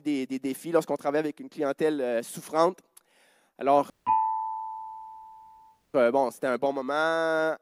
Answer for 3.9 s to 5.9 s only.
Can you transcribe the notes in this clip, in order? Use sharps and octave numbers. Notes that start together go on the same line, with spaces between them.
A5 B5